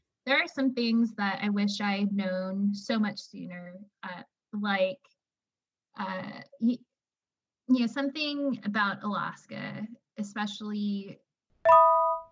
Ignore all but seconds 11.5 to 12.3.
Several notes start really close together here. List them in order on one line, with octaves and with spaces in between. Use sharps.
E5 B5 D#6